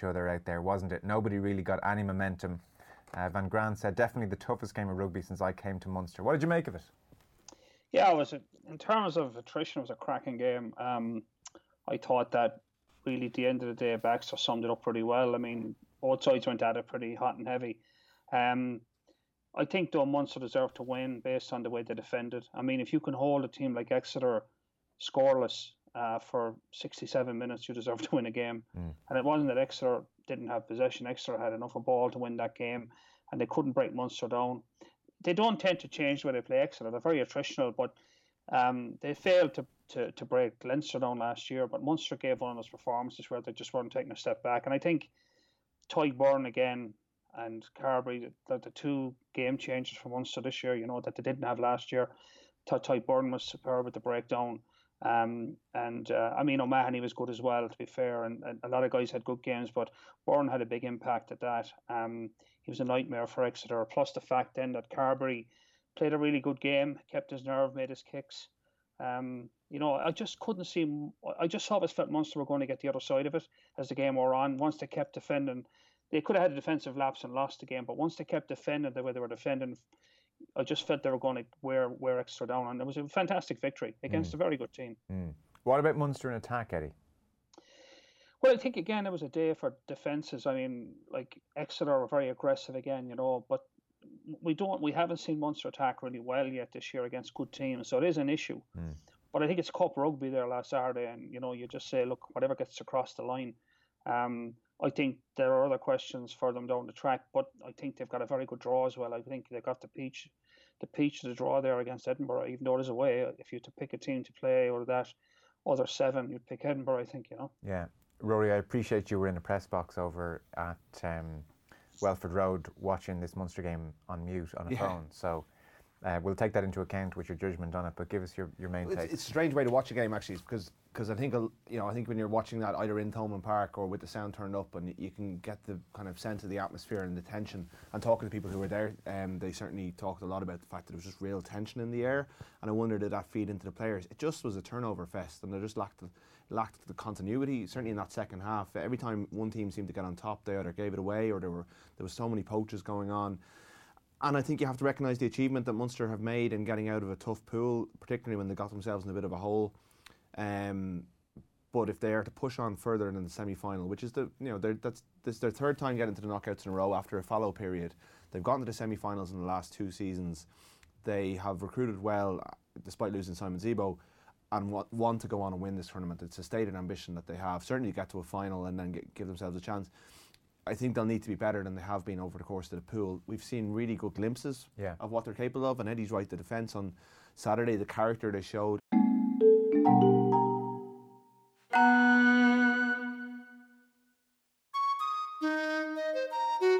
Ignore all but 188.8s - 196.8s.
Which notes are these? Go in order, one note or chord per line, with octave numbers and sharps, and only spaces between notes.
G#3 A#3 C4 D#4
A4
A3 D4
B2 G3 B3 F#5 G5 A#5
G4
G5 A#5
B3 F#5 A#5 F#6
C#6
D#6
D#4
D#5
C5
A#5
F#4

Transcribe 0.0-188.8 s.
other out there, wasn't it? Nobody really got any momentum. Uh, Van Graan said definitely the toughest game of rugby since I came to Munster. What did you make of it? Yeah, it was a, in terms of attrition, it was a cracking game. Um, I thought that really at the end of the day, Baxter summed it up pretty well. I mean, both sides went at it pretty hot and heavy. Um, I think though Munster deserved to win based on the way they defended. I mean, if you can hold a team like Exeter scoreless uh, for 67 minutes, you deserve to win a game. Mm. And it wasn't that Exeter didn't have possession. Exeter had enough of ball to win that game, and they couldn't break Munster down. They don't tend to change way they play Exeter. They're very attritional, but um, they failed to, to, to break Leinster down last year. But Munster gave one of those performances where they just weren't taking a step back. And I think Tadhg Beirne again and Carbery, the, the two game changers for Munster this year, you know, that they didn't have last year. Tadhg Beirne was superb at the breakdown. Um, and uh, I mean, O'Mahony was good as well, to be fair. And, and, a lot of guys had good games, but Beirne had a big impact at that. Um, he was a nightmare for Exeter. Plus the fact then that Carbery played a really good game, kept his nerve, made his kicks. Um, you know, I just couldn't see. I just always felt Munster were going to get the other side of it as the game wore on. Once they kept defending, they could have had a defensive lapse and lost the game. But once they kept defending the way they were defending, I just felt they were going to wear wear Exeter down, and it was a fantastic victory against Mm. a very good team. Mm. What about Munster in attack, Eddie? Well, I think again it was a day for defences. I mean, like Exeter were very aggressive again, you know, but we don't we haven't seen Munster attack really well yet this year against good teams, so it is an issue. Mm. But I think it's Cup rugby there last Saturday, and you know you just say, look, whatever gets across the line. Um, I think there are other questions for them down the track, but I think they've got a very good draw as well. I think they've got the peach, the peach to the draw there against Edinburgh. Even though there's a way, if you had to pick a team to play or that other seven, you'd pick Edinburgh. I think you know. Yeah, Ruaidhri, I appreciate you were in the press box over at um, Welford Road watching this Munster game on mute on a Yeah. phone. So Uh, we'll take that into account with your judgment on it, but give us your, your main It's, take. it's a strange way to watch a game actually, because because I think uh, you know I think when you're watching that either in Thomond Park or with the sound turned up, and you can get the kind of sense of the atmosphere and the tension. And talking to people who were there, um, they certainly talked a lot about the fact that there was just real tension in the air. And I wonder did that feed into the players? It just was a turnover fest, and they just lacked the, lacked the continuity. Certainly in that second half, every time one team seemed to get on top, they either gave it away or there were there was so many poaches going on. And I think you have to recognise the achievement that Munster have made in getting out of a tough pool, particularly when they got themselves in a bit of a hole. Um, but if they are to push on further in the semi-final, which is the you know that's this is their third time getting to the knockouts in a row after a fallow period, they've gotten to the semi-finals in the last two seasons. They have recruited well, despite losing Simon Zebo, and want, want to go on and win this tournament. It's a stated ambition that they have. Certainly, get to a final and then get, give themselves a chance. I think they'll need to be better than they have been over the course of the pool. We've seen really good glimpses Yeah. of what they're capable of, and Eddie's right. The defence on Saturday, the character they showed.